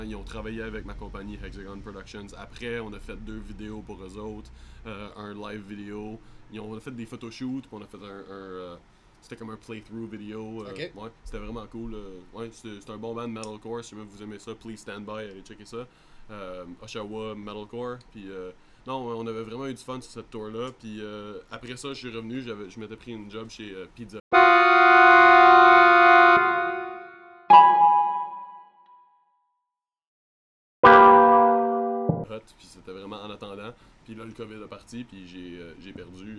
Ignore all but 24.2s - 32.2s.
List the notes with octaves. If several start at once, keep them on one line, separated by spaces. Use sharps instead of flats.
F4 F#4 F5 F#5 D#6
G#5 B5
A#3 G4 B4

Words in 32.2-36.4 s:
Hut, puis c'était vraiment en attendant. Puis là, le COVID est parti, puis j'ai, euh, perdu.